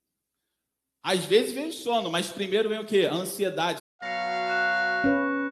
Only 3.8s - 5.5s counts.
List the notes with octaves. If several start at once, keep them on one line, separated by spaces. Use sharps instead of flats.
B2 F#3 F5 A#6 C#7
C#6 F#6 E7
C#4 B4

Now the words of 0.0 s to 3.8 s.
Às vezes vem o sono, mas primeiro vem o quê? A ansiedade.